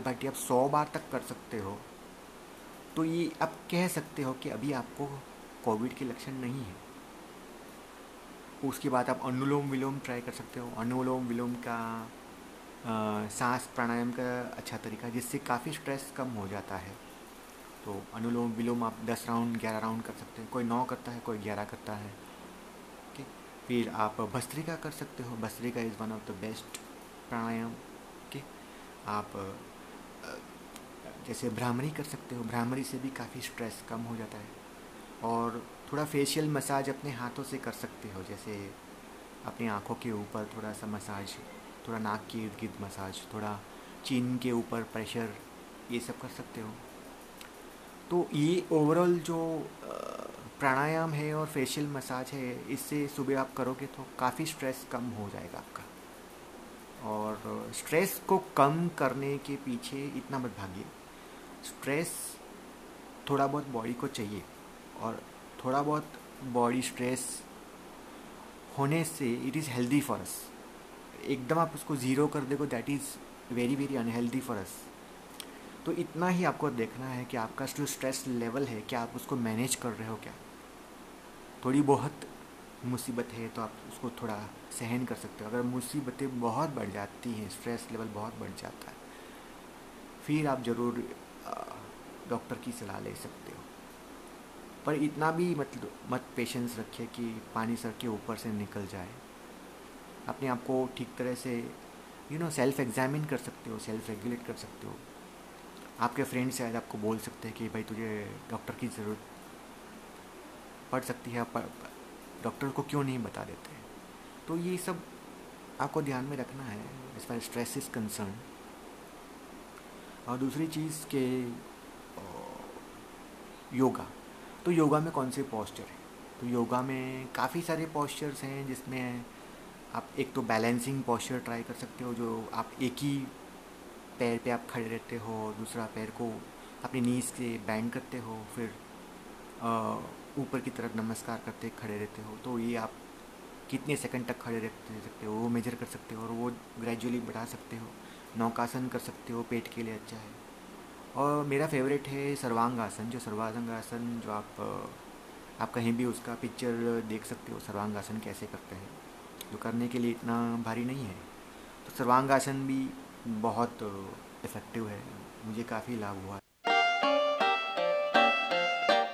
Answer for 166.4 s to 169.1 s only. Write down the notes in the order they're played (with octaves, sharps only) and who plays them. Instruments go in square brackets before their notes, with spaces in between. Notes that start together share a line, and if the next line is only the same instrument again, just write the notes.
[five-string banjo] G4 A#4 [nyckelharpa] F5
[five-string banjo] C#4 [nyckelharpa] D5
[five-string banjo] G4 A#4 [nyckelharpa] E5
[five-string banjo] F3 [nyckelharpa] D5
[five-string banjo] A#3 C#4 G4 D5 [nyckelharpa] E5
[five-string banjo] F3 [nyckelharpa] F5
[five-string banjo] A#3 C#4 G4 D5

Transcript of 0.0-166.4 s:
भाटी आप सौ बार तक कर सकते हो। तो ये आप कह सकते हो कि अभी आपको कोविड के लक्षण नहीं है। उसके बाद आप अनुलोम विलोम ट्राई कर सकते हो। अनुलोम विलोम का आ, सांस प्राणायाम का अच्छा तरीका जिससे काफ़ी स्ट्रेस कम हो जाता है। तो अनुलोम विलोम आप दस राउंड ग्यारह राउंड कर सकते हैं। कोई नौ करता है कोई ग्यारह करता है। फिर आप भस्त्रिका कर सकते हो। Bhastrika is one of the best pranayama के। आप जैसे भ्रामरी कर सकते हो। भ्रामरी से भी काफ़ी स्ट्रेस कम हो जाता है। और थोड़ा फेशियल मसाज अपने हाथों से कर सकते हो। जैसे अपनी आँखों के ऊपर थोड़ा सा मसाज थोड़ा नाक के इर्द गिर्द मसाज थोड़ा चीन के ऊपर प्रेशर ये सब कर सकते हो। तो ये ओवरऑल जो प्राणायाम है और फेशियल मसाज है, इससे सुबह आप करोगे तो काफ़ी स्ट्रेस कम हो जाएगा आपका। और स्ट्रेस को कम करने के पीछे इतना मत भागिए। स्ट्रेस थोड़ा बहुत बॉडी को चाहिए और थोड़ा बहुत बॉडी स्ट्रेस होने से it is healthy for us एकदम आप उसको ज़ीरो कर देखो that is very very unhealthy for us तो इतना ही आपको देखना है कि आपका जो स्ट्रेस लेवल है, क्या आप उसको मैनेज कर रहे हो क्या? थोड़ी बहुत मुसीबत है तो आप उसको थोड़ा सहन कर सकते हो। अगर मुसीबतें बहुत बढ़ जाती हैं स्ट्रेस लेवल बहुत बढ़ जाता है, फिर आप ज़रूर डॉक्टर की सलाह ले सकते हो। पर इतना भी मत मत पेशेंस रखिए कि पानी सर के ऊपर से निकल जाए। अपने आप को ठीक तरह से यू नो सेल्फ एग्जामिन कर सकते हो सेल्फ रेगुलेट कर सकते हो। आपके फ्रेंड शायद आपको बोल सकते हैं कि, भाई तुझे डॉक्टर की ज़रूरत पढ़ सकती है डॉक्टर को क्यों नहीं बता देते तो ये सब आपको ध्यान में रखना है as far stress is concern और दूसरी चीज़ के योगा। तो योगा में कौन से पॉस्चर हैं? तो योगा में काफ़ी सारे पॉस्चर्स हैं, जिसमें आप एक तो बैलेंसिंग पॉस्चर ट्राई कर सकते हो, जो आप एक ही पैर पे आप खड़े रहते हो, दूसरा पैर को अपनी नीज से बैंड करते हो, फिर ऊपर की तरफ़ नमस्कार करते खड़े रहते हो तो ये आप कितने सेकंड तक खड़े रह सकते हो? वो मेजर कर सकते हो और वो ग्रेजुअली बढ़ा सकते हो। नौकासन कर सकते हो, पेट के लिए अच्छा है। और मेरा फेवरेट है सर्वांग आसन जो सर्वांग आसन जो आप आप कहीं भी उसका पिक्चर देख सकते हो सर्वांग आसन कैसे करते हैं। जो करने के लिए इतना भारी नहीं है। तो सर्वांग आसन भी बहुत इफ़ेक्टिव है। मुझे काफ़ी लाभ हुआ